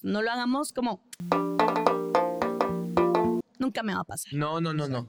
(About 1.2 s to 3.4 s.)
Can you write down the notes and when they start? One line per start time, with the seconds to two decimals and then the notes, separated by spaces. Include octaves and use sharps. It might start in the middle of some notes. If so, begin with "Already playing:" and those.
Already playing: F3
1.32 G3 D4
1.59 A3 A#3
1.68 G3
1.76 A3
1.86 G3 A#4
2.15 F3 E4
2.42 G3 A#3
2.61 G3
2.69 F3
2.97 G3 F4
3.15 A3
3.24 A#3